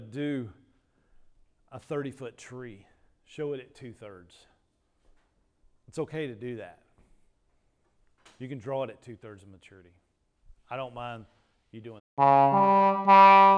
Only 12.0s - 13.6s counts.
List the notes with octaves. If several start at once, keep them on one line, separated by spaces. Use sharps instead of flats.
C#3
G3
G3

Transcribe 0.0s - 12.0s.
do a 30 foot tree, show it at two thirds. It's okay to do that. You can draw it at two thirds of maturity. I don't mind you doing